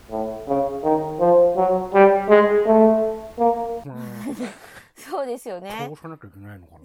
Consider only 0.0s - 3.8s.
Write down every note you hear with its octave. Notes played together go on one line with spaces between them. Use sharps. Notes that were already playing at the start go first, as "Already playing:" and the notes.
A2
C#3
D#3
F3
F#3
G3
G#3
A3
A#3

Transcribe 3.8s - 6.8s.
のまそうですよまね通。さなきゃいけないのかな。